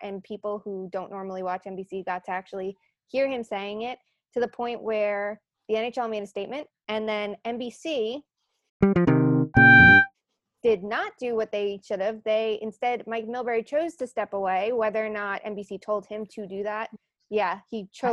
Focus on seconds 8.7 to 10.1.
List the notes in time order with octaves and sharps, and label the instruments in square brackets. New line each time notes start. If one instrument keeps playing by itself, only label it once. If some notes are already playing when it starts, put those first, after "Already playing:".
[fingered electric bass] G3
F3
C3 D#3
[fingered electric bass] A#2 C#3 [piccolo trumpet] G5
[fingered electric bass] F2
G2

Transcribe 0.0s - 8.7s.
And people who don't normally watch NBC got to actually hear him saying it to the point where the NHL made a statement and then NBC